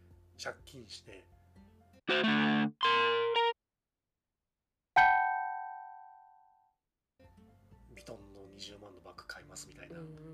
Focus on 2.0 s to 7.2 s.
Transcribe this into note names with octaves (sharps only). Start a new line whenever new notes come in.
F#4 C5
D3 A3
A#4 C6
A#4
F#5 G5 A5 B5 G6 C#7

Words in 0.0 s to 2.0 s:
借金して